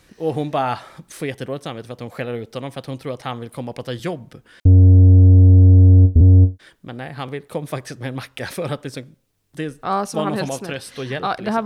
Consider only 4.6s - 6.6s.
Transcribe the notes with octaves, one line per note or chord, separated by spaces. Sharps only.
F#2
E2
F#2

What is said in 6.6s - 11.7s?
Men nej, han vill komma faktiskt med en macka för att liksom, det Ja, var någon form av tröst och hjälp. Ja, det här liksom.